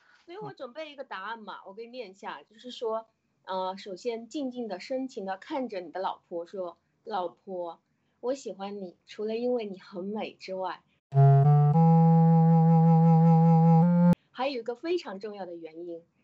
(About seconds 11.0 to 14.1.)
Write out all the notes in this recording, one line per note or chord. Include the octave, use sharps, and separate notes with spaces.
C#3
D3
E3
F3